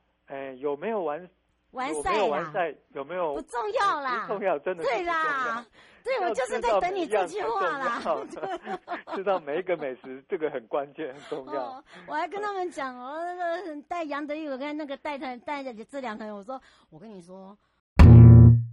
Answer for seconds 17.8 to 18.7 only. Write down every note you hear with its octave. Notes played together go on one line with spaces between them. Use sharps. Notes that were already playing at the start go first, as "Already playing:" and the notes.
E2 A#2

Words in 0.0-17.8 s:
哎，有没有完？完赛啦，完赛有没有？不重要啦，不重要，真的对啦，对，我就是在等你这句话啦。知道每一个美食，这个很关键，很重要。哦、我还跟他们讲哦，那个带杨德玉，我跟那个带他带着这两个人，我说，我跟你说，